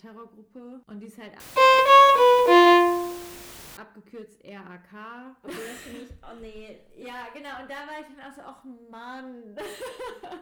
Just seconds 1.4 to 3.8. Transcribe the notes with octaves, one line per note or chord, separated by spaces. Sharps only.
C5
C#5
B4
F4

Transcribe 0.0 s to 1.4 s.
Terrorgruppe und die ist halt